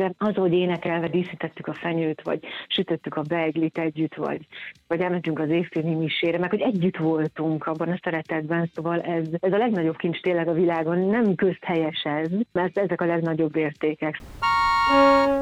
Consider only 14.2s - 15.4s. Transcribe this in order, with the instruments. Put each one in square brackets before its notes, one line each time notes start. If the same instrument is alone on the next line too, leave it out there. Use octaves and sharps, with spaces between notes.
[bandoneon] A#5 C#6 F6
[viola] C#4